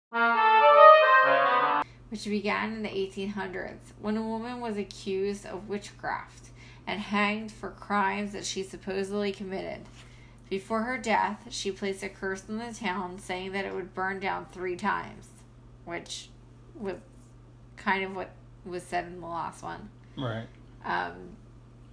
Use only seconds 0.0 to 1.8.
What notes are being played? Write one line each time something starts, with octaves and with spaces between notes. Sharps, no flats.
A#3
A4
D5
D#5
C5
C#3
B3
D3